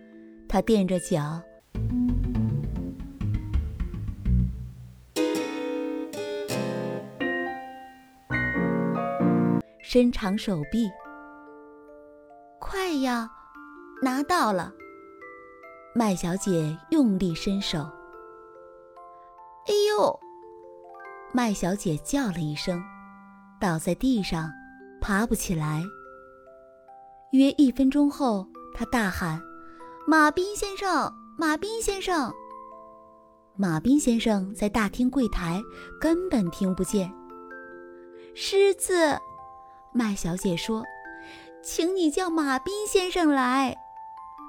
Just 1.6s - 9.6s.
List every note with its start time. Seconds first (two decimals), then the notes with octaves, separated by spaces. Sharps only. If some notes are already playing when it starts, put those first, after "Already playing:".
1.75 A1
1.89 B3
2.08 F1
2.24 B2
2.35 A2
2.49 C#2
2.63 A1
2.76 F2
3.00 C#4
3.21 G#2
3.34 D#4
3.53 D2
3.80 F4
3.94 G#1
4.08 G2
4.25 B1
4.39 C3
5.16 D#4 F4 G#4 B4
5.35 B3 C#4 D#4 A4
6.13 D4 G#4
6.48 G2 C3 F3 G#3
7.20 C4 F4 A#6 F7
7.46 G5
8.30 B1 F#6 A#6 C7
8.54 C#3 F3 A#3 C#4
8.95 C#5 F5 D#6
9.20 A#2 D3 F3 A#3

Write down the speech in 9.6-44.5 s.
伸长手臂，快要拿到了。麦小姐用力伸手，哎呦！麦小姐叫了一声，倒在地上，爬不起来。约一分钟后，她大喊：“马彬先生，马彬先生！”马彬先生在大厅柜台，根本听不见。狮子，麦小姐说：“请你叫马彬先生来。”